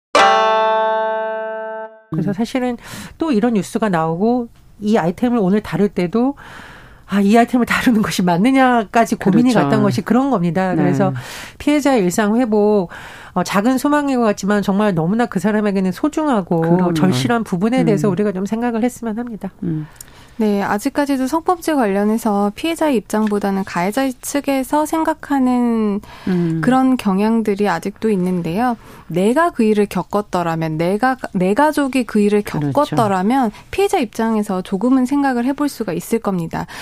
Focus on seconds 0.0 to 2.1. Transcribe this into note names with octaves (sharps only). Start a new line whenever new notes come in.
G3 A3 D5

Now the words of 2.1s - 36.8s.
그래서 사실은 또 이런 뉴스가 나오고 이 아이템을 오늘 다룰 때도 아, 이 아이템을 다루는 것이 맞느냐까지 고민이 그렇죠. 갔던 것이 그런 겁니다. 네. 그래서 네. 피해자의 일상 회복, 어, 작은 소망인 것 같지만 정말 너무나 그 사람에게는 소중하고 그럼요. 절실한 부분에 대해서 음. 우리가 좀 생각을 했으면 합니다. 음. 네, 아직까지도 성범죄 관련해서 피해자의 입장보다는 가해자 측에서 생각하는 음. 그런 경향들이 아직도 있는데요. 내가 그 일을 겪었더라면, 내가, 내 가족이 그 일을 그렇죠. 겪었더라면 그렇죠. 피해자 입장에서 조금은 생각을 해볼 수가 있을 겁니다.